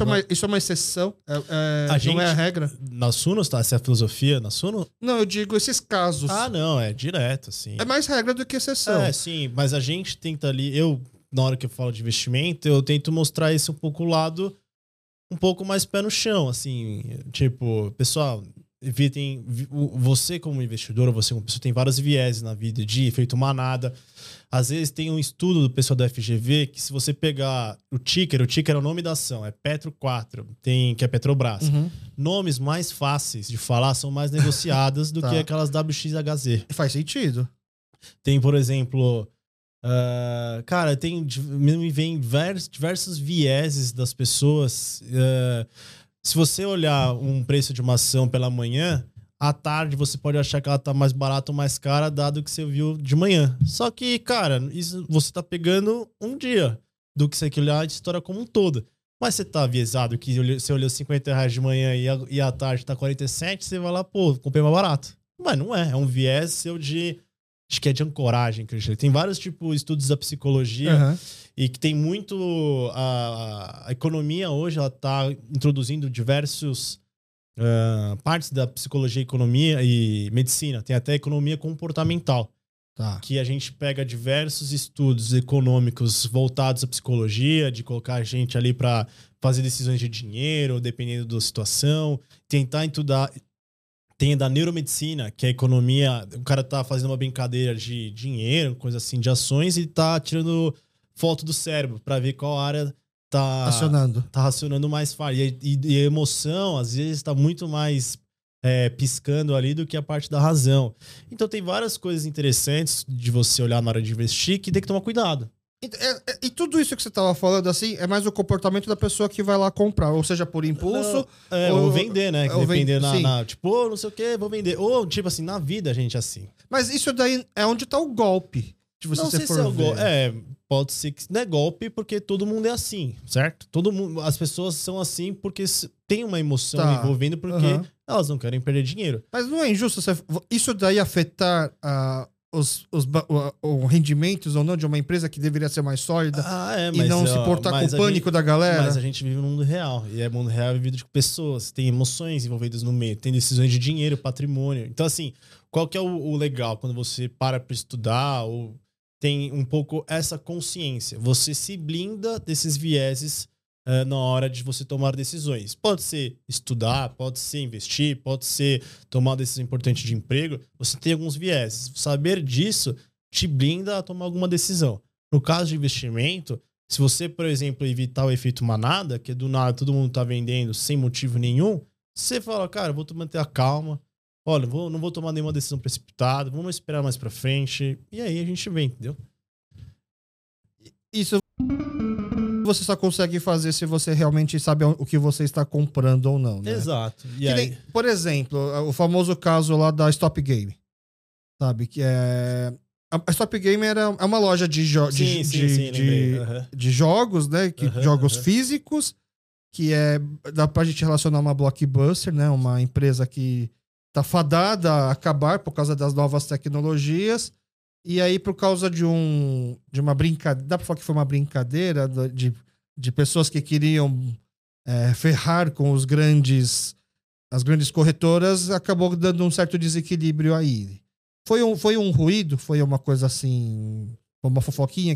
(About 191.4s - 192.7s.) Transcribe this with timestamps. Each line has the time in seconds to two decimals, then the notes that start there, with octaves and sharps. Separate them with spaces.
191.60 C4
191.70 C#4
191.80 D4
191.99 A3
192.18 G#3
192.32 A#3
192.37 A3